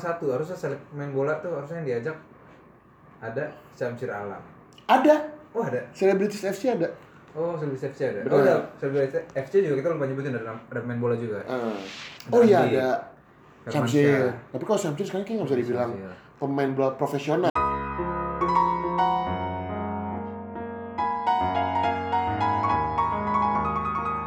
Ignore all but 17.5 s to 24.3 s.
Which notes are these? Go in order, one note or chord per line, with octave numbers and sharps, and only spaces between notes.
C#2 B5 D#6
F3
F3 C#6
B5
A#5 C#6
F3
F#5 A#5
F#2
G#3
A#3
A#3
A#3 G#5 B5
F#5 A#5
F#2
F5 G#5
A#5
A#3 F5 G#5
F#5 A#5
G#2
G#5 B5
C#6
D#2 G#5 B5
A#5 C#6
G#3
B5
C#6
G#5 B5
D#2 C#6
D#6
C#6
D#6
A#3 C#6
D#6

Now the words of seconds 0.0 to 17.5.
satu, harusnya seleb main bola tuh harusnya yang diajak ada Syamsir Alam. Ada Oh ada. Celebrities FC ada. Oh, Selebriti FC ada. Benar. Oh, ada. Selebriti FC juga kita lupa nyebutin ada, ada main bola juga. Ah. oh iya ada. Samsir. Tapi kalau Samsir sekarang kayaknya nggak bisa dibilang Samsir. pemain bola profesional